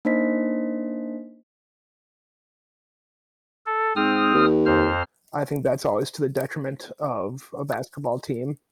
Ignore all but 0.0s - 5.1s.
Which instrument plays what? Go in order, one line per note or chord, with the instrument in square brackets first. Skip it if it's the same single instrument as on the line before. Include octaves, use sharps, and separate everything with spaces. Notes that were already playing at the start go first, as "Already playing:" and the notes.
[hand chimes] A#3 D4 D#4 C5 D#5 B6
[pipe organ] A4
[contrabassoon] G#2 [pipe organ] C4 D#6 F6
[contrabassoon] D#2
[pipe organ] F2 C5 F6